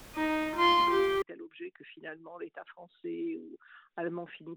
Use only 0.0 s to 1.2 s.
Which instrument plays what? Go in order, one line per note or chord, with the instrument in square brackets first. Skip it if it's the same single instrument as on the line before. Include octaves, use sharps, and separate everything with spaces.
[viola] D#4
F4 C6
G4